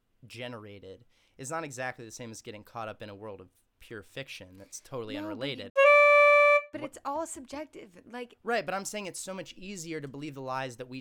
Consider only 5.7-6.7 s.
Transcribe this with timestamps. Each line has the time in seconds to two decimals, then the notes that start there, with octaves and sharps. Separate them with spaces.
5.77 C#5
5.84 D5